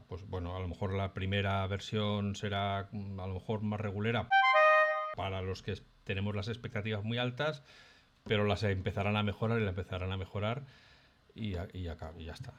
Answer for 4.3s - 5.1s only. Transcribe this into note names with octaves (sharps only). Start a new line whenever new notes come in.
G5
C6
D#5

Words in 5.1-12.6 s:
para los que tenemos las expectativas muy altas, pero las empezarán a mejorar y la empezarán a mejorar. Y, y, acá, y ya está.